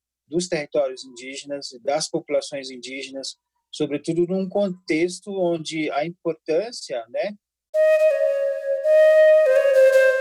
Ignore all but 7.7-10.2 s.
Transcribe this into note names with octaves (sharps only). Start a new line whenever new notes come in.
D#5
D#5
C#5
D#5
C5
C#5
C5
C5